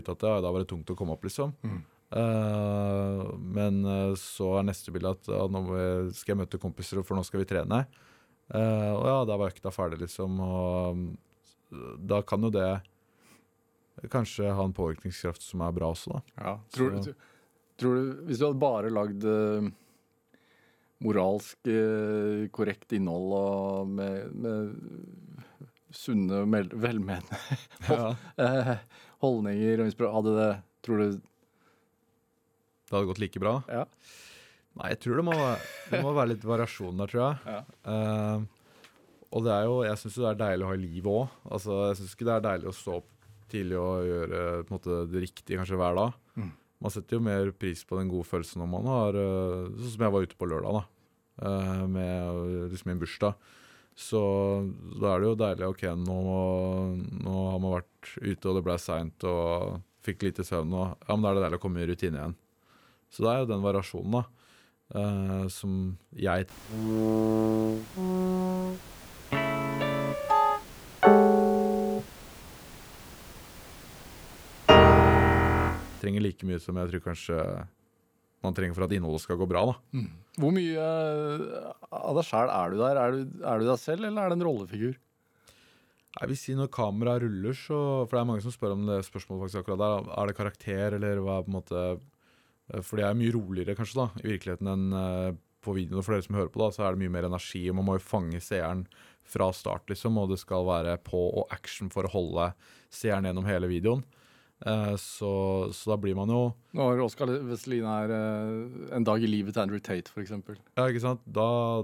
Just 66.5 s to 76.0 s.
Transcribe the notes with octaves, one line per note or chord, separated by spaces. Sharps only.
A2
F#3
C#3 A3 E4 E5
C#5 D5
G#4 A5
G#3 G4 A4 C#5 F#5
E1 A2 G3 A#4 D#5 F7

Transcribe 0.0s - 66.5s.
ut at ja, da var det tungt å komme opp, liksom. Eh, men eh, så er neste bilde at ja, nå skal jeg møte kompiser, for nå skal vi trene. Uh, og ja, da var økta ferdig, liksom. Og mm, da kan jo det kanskje ha en påvirkningskraft som er bra også, da. Ja, Tror, du, tror du, Hvis du hadde bare lagd eh, moralsk eh, korrekt innhold og med, med sunne, og velmenende Ja. eh, holdninger Hadde det Tror du Det hadde gått like bra. Ja. Nei, jeg tror det må, det må være litt variasjon der, tror jeg. Ja. Uh, og det er jo, jeg syns det er deilig å ha i livet òg. Altså, jeg syns ikke det er deilig å stå opp tidlig og gjøre måte, det riktige kanskje hver dag. Mm. Man setter jo mer pris på den gode følelsen når man har eh, Sånn som jeg var ute på lørdag, da. eh, med liksom min bursdag. Så da er det jo deilig. Ok, nå, nå har man vært ute, og det ble seint og fikk lite søvn. Og, ja, men da er det deilig å komme i rutine igjen. Så det er jo den variasjonen, da. eh, som jeg